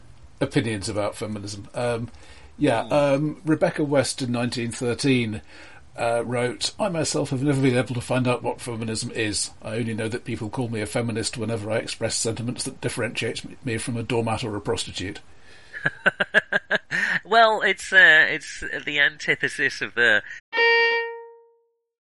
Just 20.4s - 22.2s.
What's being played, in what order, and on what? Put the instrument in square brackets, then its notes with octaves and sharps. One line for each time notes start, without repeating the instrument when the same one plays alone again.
[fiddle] A#4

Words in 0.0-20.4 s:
opinions about feminism. Um, yeah, um, Rebecca West in 1913 uh, wrote, "I myself have never been able to find out what feminism is. I only know that people call me a feminist whenever I express sentiments that differentiate me- me from a doormat or a prostitute." Well, it's uh, it's the antithesis of the